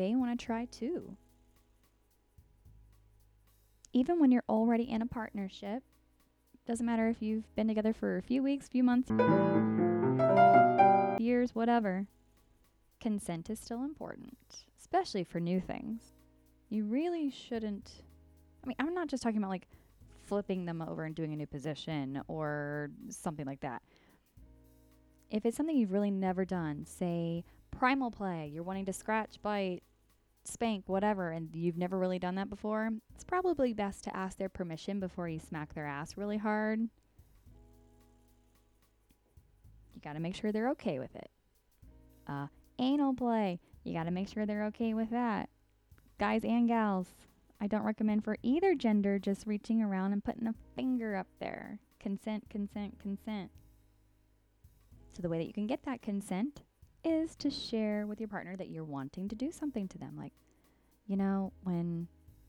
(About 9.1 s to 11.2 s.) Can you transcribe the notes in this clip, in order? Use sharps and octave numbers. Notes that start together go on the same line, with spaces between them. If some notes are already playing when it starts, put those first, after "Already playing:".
Already playing: A2
B4
E3 G3
A2
F3
C3
E5
G3
F5
B2 F5
G3 G5